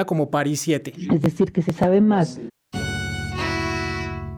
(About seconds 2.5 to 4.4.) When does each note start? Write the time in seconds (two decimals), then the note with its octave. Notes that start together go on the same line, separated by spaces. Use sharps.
2.74 F#1 D2 A2 F#5
3.34 E4 F#4